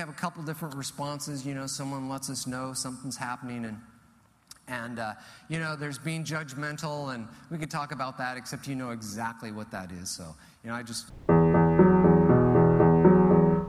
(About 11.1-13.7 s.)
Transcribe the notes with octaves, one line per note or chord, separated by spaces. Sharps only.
E2
E2
F#3
E2
B2
E2
E2
F#3
E2